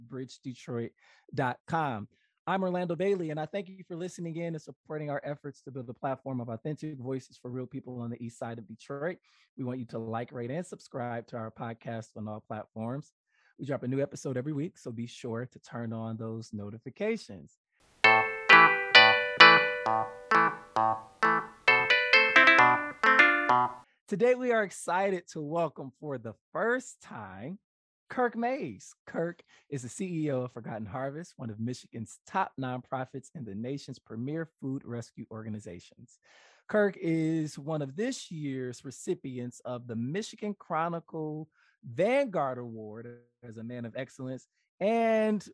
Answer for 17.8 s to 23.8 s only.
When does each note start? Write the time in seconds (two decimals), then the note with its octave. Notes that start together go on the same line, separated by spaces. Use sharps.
18.04 A2 A4 C5
18.49 E3 A3 G4 B4
18.95 A2 B4 D5
19.40 E3 A3 B4 D5
19.86 A2
20.31 E3 A3
20.76 A2
21.23 E3 A3
21.68 B2 A4 C5
21.90 B4 D5
22.13 A3 C4 A4 C5
22.36 C4 E4
22.47 E4
22.59 B2 D4
23.04 A3 C4
23.19 D4 F4
23.49 B2